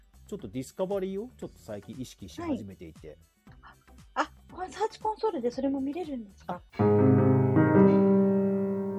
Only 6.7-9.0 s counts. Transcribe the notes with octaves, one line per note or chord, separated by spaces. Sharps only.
G#2
C3
C3
D#3
G3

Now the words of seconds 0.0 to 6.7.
ちょっと Discovery をちょっと最近意識し始めていて、あ、これ Search Console でそれも見れるんですか？